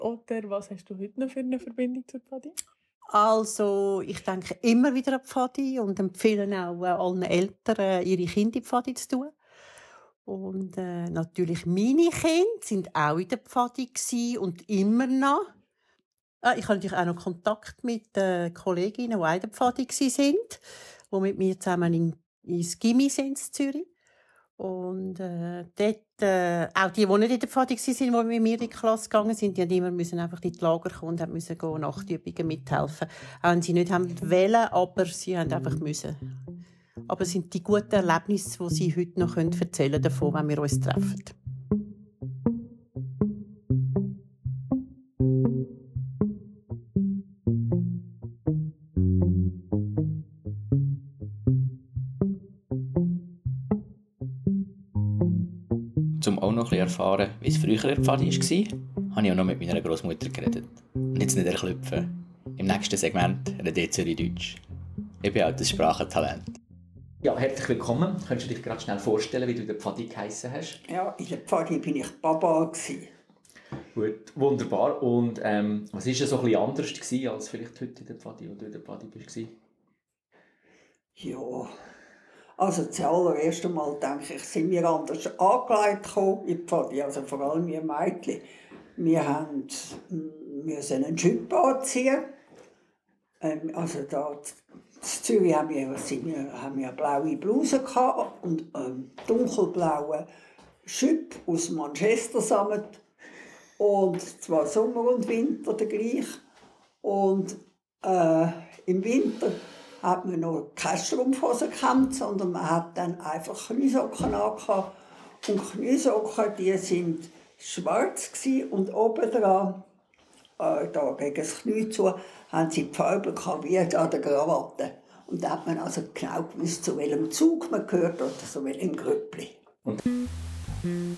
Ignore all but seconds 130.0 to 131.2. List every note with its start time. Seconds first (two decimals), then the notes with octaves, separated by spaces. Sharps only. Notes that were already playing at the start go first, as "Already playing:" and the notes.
130.06 B3
130.26 E2
130.68 G1
130.84 F3